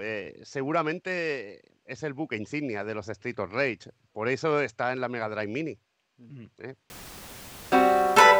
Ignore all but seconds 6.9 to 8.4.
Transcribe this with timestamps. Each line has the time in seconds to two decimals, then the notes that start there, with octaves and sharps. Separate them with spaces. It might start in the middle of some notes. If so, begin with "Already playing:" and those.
7.72 G3 C4 F#4
8.16 G3 A4 B4 B5